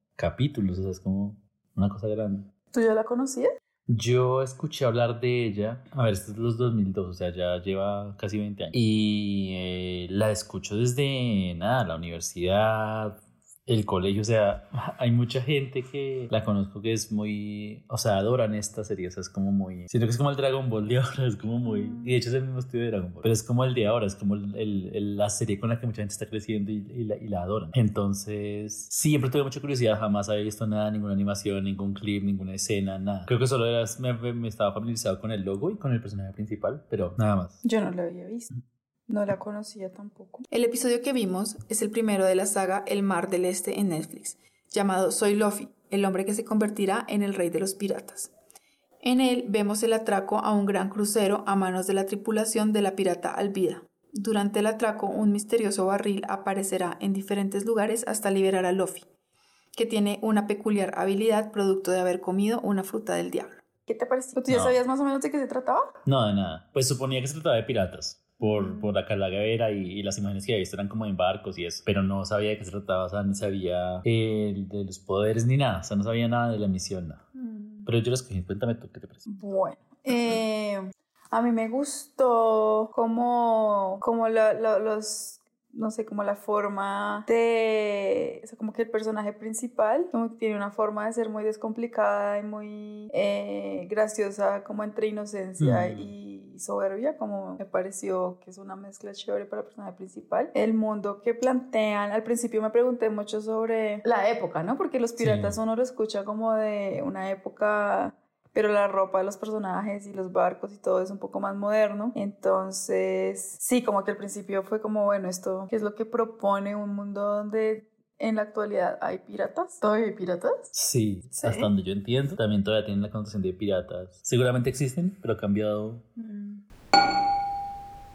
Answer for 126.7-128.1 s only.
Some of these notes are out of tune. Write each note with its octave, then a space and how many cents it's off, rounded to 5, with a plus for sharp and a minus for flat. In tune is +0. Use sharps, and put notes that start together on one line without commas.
G5 +40